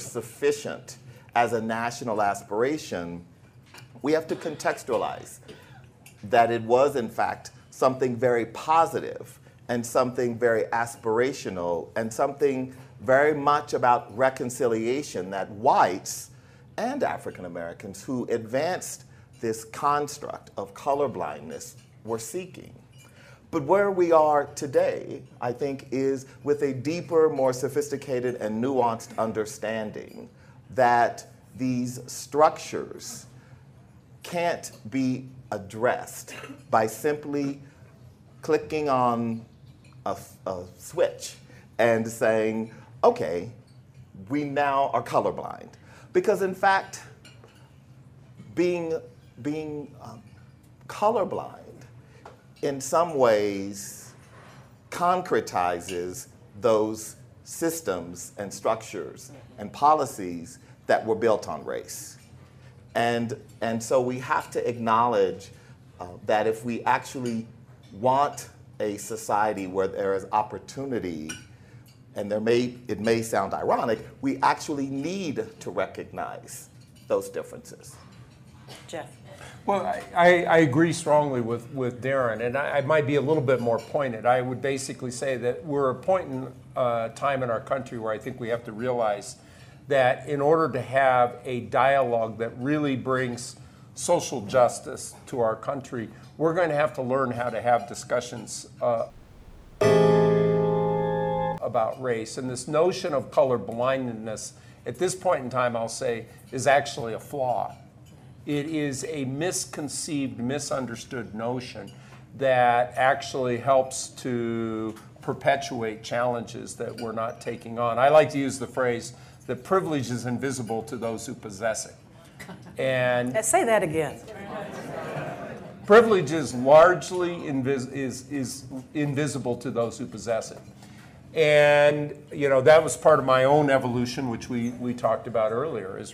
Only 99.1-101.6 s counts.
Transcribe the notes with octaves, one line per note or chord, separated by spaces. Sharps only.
A1 C3 A3 G#4 C5 D#5 G#5 A5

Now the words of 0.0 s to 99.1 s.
sufficient as a national aspiration, we have to contextualize that it was, in fact, something very positive and something very aspirational and something very much about reconciliation that whites and African Americans who advanced this construct of colorblindness were seeking. But where we are today, I think, is with a deeper, more sophisticated, and nuanced understanding that these structures can't be addressed by simply clicking on a, a switch and saying, okay, we now are colorblind. Because in fact, being, being um, colorblind in some ways concretizes those systems and structures and policies that were built on race. And, and so we have to acknowledge uh, that if we actually want a society where there is opportunity, and there may, it may sound ironic, we actually need to recognize those differences. Jeff. Well, I, I, I agree strongly with, with Darren, and I, I might be a little bit more pointed. I would basically say that we're a point in uh, time in our country where I think we have to realize that in order to have a dialogue that really brings social justice to our country, we're going to have to learn how to have discussions uh,